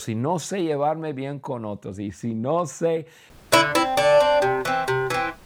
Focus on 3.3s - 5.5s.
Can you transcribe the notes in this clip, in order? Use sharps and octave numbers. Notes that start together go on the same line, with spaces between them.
D3 E4
C4 E4
D3 D4
C4
C3
E3 C4
C3
E3 C4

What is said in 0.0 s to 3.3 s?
si no sé llevarme bien con otros y si no sé